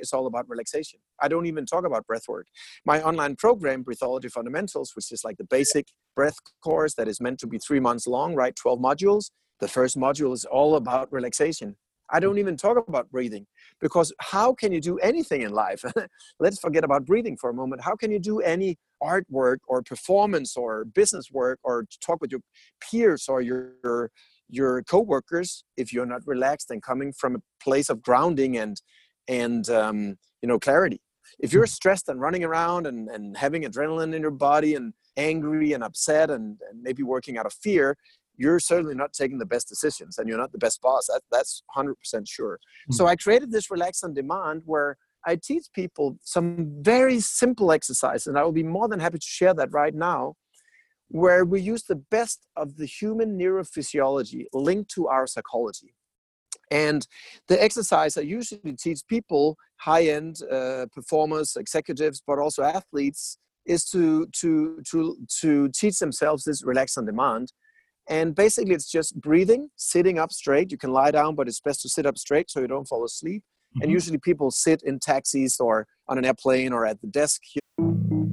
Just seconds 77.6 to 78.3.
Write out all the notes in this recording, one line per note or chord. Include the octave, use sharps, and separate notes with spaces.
A2 E3 G3 E4
D#4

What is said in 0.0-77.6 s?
is all about relaxation. I don't even talk about breath work. My online program, Breathology Fundamentals, which is like the basic breath course that is meant to be three months long, right? 12 modules. The first module is all about relaxation. I don't even talk about breathing because how can you do anything in life? Let's forget about breathing for a moment. How can you do any artwork or performance or business work or talk with your peers or your your coworkers if you're not relaxed and coming from a place of grounding and and um, you know clarity. If you're stressed and running around and, and having adrenaline in your body and angry and upset and, and maybe working out of fear you're certainly not taking the best decisions and you're not the best boss. That, that's 100% sure. Mm-hmm. so i created this relax on demand where i teach people some very simple exercise and i will be more than happy to share that right now where we use the best of the human neurophysiology linked to our psychology. And the exercise I usually teach people, high end uh, performers, executives, but also athletes, is to, to, to, to teach themselves this relax on demand. And basically, it's just breathing, sitting up straight. You can lie down, but it's best to sit up straight so you don't fall asleep. Mm-hmm. And usually, people sit in taxis or on an airplane or at the desk, you